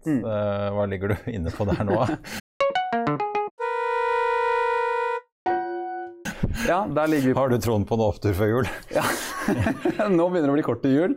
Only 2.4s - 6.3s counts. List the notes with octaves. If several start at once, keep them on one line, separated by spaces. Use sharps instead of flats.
C#5
F#5
A#3
D3
G#4
G#4
A#4 B4
F4 C#5 F#5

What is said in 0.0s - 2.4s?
Mm. Eh, hva ligger du inne på der nå?